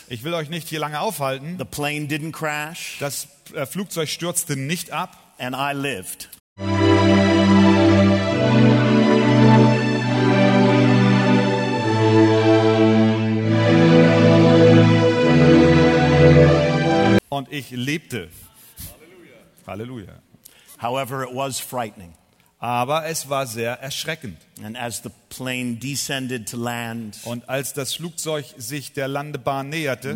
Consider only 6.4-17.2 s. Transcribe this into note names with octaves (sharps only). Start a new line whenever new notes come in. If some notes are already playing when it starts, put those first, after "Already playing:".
G2 G3 E4 B5
A5
D5
E5
B2 A3 D4 B4
B5
A5
B2 G3 B3 D4 G5
G5
A5
A5
A2 A3 E4 A5
A5
G5
A2 E3 B3 E4 D5
B4
D5
B4
E2 D3 B3 E4
B4
D5
G5
A2 G3 B3 E4